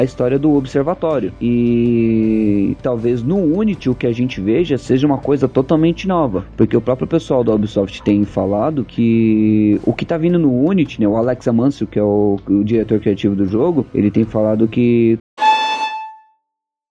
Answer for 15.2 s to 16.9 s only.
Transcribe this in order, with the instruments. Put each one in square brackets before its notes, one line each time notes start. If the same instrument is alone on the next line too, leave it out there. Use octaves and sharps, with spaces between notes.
[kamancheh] A5